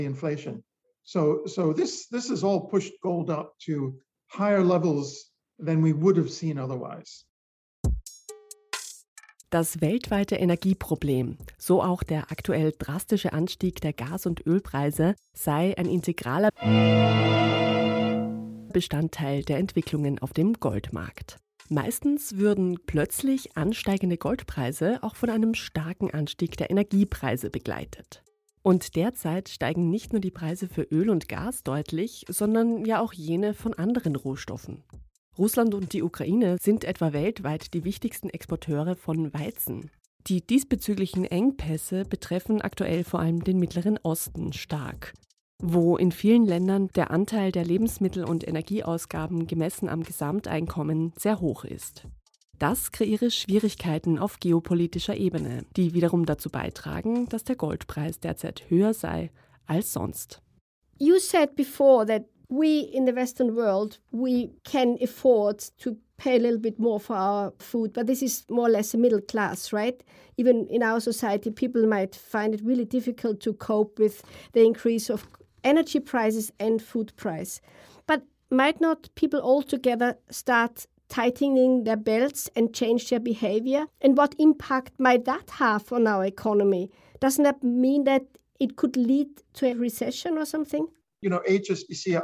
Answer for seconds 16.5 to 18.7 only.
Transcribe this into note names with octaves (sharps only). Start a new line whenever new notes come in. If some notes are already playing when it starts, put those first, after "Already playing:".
A2 D#3 B4 E5 F5